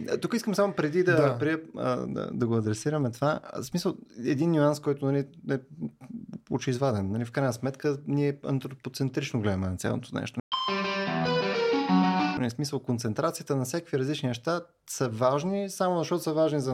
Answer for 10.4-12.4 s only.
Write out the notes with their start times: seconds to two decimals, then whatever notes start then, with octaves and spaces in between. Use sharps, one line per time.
10.53 C6
10.68 G3
10.84 G3
11.07 E2
11.25 B4
11.42 G3
11.55 A#4
11.73 C#4
11.89 F#3
12.04 F#3
12.20 D4